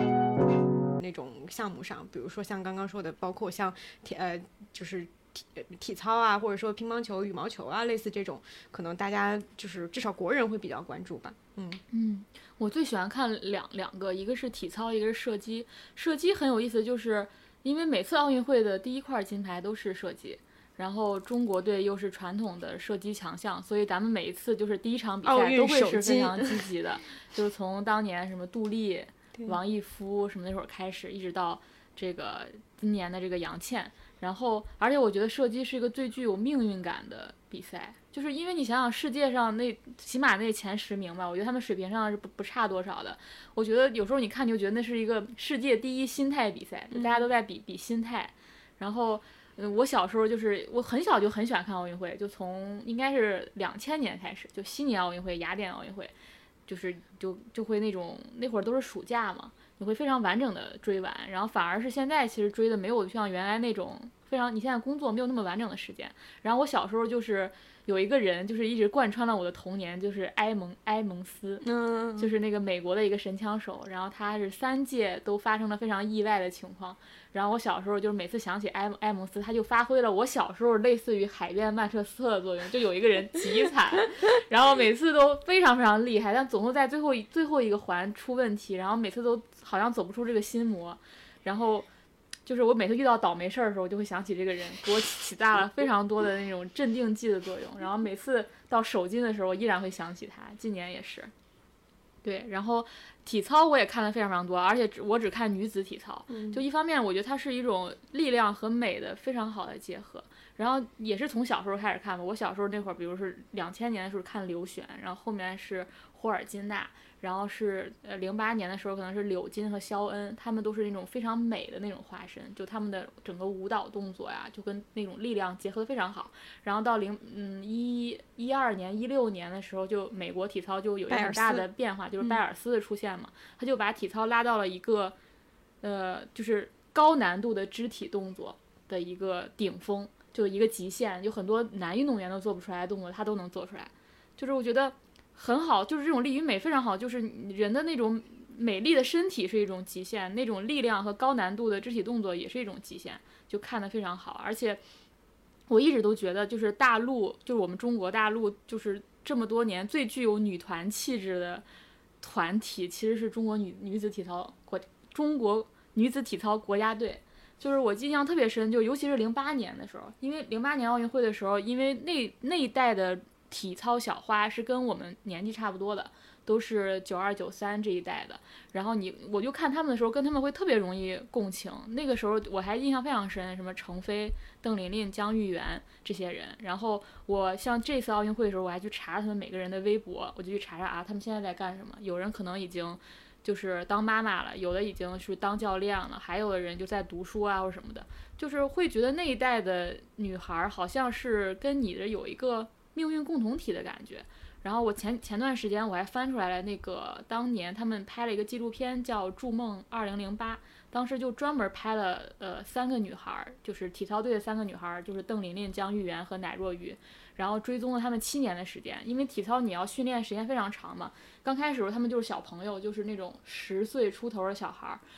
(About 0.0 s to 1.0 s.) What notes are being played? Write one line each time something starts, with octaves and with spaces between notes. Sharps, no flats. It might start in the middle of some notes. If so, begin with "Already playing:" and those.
Already playing: B2 G#3 B3 F#5
C#3 F#3 B3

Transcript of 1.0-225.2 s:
那种项目上，比如说像刚刚说的，包括像体呃，就是体体操啊，或者说乒乓球、羽毛球啊，类似这种，可能大家就是至少国人会比较关注吧。嗯嗯，我最喜欢看两两个，一个是体操，一个是射击。射击很有意思，就是因为每次奥运会的第一块金牌都是射击，然后中国队又是传统的射击强项，所以咱们每一次就是第一场比赛都会是非常积极的，就是从当年什么杜丽。王义夫什么那会儿开始，一直到这个今年的这个杨倩，然后而且我觉得射击是一个最具有命运感的比赛，就是因为你想想世界上那起码那前十名吧，我觉得他们水平上是不不差多少的。我觉得有时候你看你就觉得那是一个世界第一心态比赛，大家都在比比心态。然后，嗯，我小时候就是我很小就很喜欢看奥运会，就从应该是两千年开始，就悉尼奥运会、雅典奥运会。就是就就会那种那会儿都是暑假嘛，你会非常完整的追完，然后反而是现在其实追的没有像原来那种非常你现在工作没有那么完整的时间。然后我小时候就是有一个人，就是一直贯穿了我的童年，就是埃蒙埃蒙斯，嗯，就是那个美国的一个神枪手。然后他是三届都发生了非常意外的情况。然后我小时候就是每次想起埃埃蒙斯，他就发挥了我小时候类似于海边曼彻斯特的作用，就有一个人极惨，然后每次都非常非常厉害，但总是在最后一最后一个环出问题，然后每次都好像走不出这个心魔。然后就是我每次遇到倒霉事儿的时候，我就会想起这个人，给我起大了非常多的那种镇定剂的作用。然后每次到手筋的时候，我依然会想起他。今年也是。对，然后体操我也看的非常非常多，而且只我只看女子体操。就一方面，我觉得它是一种力量和美的非常好的结合。然后也是从小时候开始看吧。我小时候那会儿，比如是两千年的时候看刘璇，然后后面是霍尔金娜，然后是呃零八年的时候可能是柳金和肖恩，他们都是那种非常美的那种化身，就他们的整个舞蹈动作呀，就跟那种力量结合的非常好。然后到零嗯一一二年一六年的时候，就美国体操就有一个很大的变化，就是拜尔斯的出现嘛，他就把体操拉到了一个呃就是高难度的肢体动作的一个顶峰，就一个极限，有很多男运动员都做不出来的动作，他都能做出来。就是我觉得很好，就是这种力与美非常好，就是人的那种美丽的身体是一种极限，那种力量和高难度的肢体动作也是一种极限，就看得非常好。而且我一直都觉得，就是大陆，就是我们中国大陆，就是这么多年最具有女团气质的团体，其实是中国女女子体操国中国女子体操国家队。就是我印象特别深，就尤其是零八年的时候，因为零八年奥运会的时候，因为那那一代的体操小花是跟我们年纪差不多的，都是九二九三这一代的。然后你我就看他们的时候，跟他们会特别容易共情。那个时候我还印象非常深，什么程飞、邓琳琳、姜育媛这些人。然后我像这次奥运会的时候，我还去查他们每个人的微博，我就去查查啊，他们现在在干什么。有人可能已经就是当妈妈了，有的已经是当教练了，还有的人就在读书啊或者什么的，就是会觉得那一代的女孩好像是跟你的有一个命运共同体的感觉。然后我前前段时间我还翻出来了那个当年他们拍了一个纪录片叫《筑梦二零零八》，当时就专门拍了呃三个女孩，就是体操队的三个女孩，就是邓琳琳、姜玉媛和乃若雨，然后追踪了她们七年的时间，因为体操你要训练时间非常长嘛。刚开始时候他们就是小朋友，就是那种十岁出头的小孩儿，